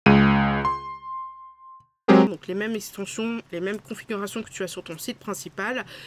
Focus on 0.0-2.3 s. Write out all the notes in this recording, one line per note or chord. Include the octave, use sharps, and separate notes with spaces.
C#2 G#3 D#7
C6
F#3 G#3 C4 G4 G#4 A#4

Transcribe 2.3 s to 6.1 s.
donc les mêmes extensions, les mêmes configurations que tu as sur ton site principal,